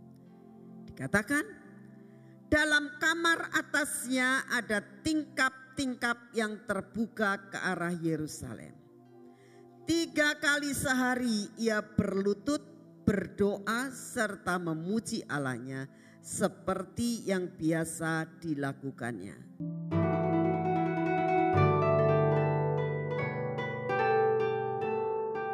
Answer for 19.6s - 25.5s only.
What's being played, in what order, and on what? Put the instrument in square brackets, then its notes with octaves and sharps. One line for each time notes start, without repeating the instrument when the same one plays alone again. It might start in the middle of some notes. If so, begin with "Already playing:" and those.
Already playing: [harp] E3 D4
G2 E3 A3 E4
F#4
E4
F#4
E4
F#4
E4
F#4
E4
F#4
E4
F#4
E4
F#4
E4
G2 D3 A3 D5
E5
A4
G4
A4 B4
B4
B4
B2 G3 C#5
B4
G4
A4
G4
B2 A3 A4
G4